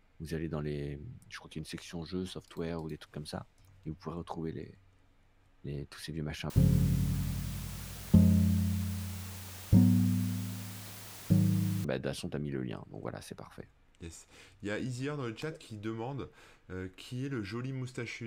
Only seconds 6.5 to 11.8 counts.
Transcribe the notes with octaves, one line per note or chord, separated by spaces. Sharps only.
G#1 F#2 C#3 F3
F#2 F3 G#3
G#2 F#3 B3
G#2 D#3 F#3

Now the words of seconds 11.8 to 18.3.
Bah, de toute façon, t'as mis le lien, donc voilà, c'est parfait. Yes. Il y a Easier dans le chat qui demande euh, qui est le joli moustachu.